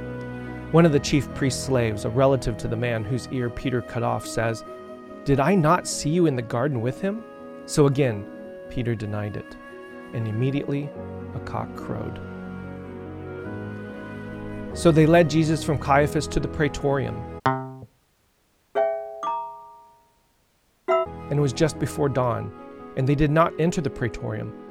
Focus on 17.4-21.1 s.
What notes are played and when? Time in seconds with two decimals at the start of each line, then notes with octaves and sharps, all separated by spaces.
17.46 C3
18.75 G#4 C#5 E5 G5
19.23 A#5 D6
20.88 F#4 E5 F#5 B5 E6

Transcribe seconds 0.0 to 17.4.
One of the chief priest's slaves, a relative to the man whose ear Peter cut off, says, Did I not see you in the garden with him? So again, Peter denied it, and immediately a cock crowed. So they led Jesus from Caiaphas to the praetorium,